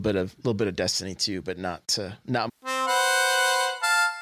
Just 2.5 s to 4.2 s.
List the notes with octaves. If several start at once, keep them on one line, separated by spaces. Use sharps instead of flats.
C4
B4 C5 F#5
F5 A5